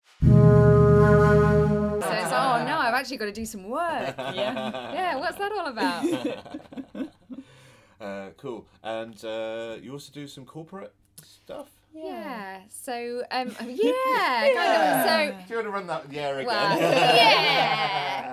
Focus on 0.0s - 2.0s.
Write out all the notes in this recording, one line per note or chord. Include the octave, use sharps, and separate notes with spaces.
D#2 B2 E3 G#3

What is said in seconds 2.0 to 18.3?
So it's oh no, I've actually got to do some work. Yeah. Yeah, what's that all about? Uh, cool. And uh, you also do some corporate stuff. Yeah. So um yeah, kind of. So Do you want to run that yeah again? Well, yeah,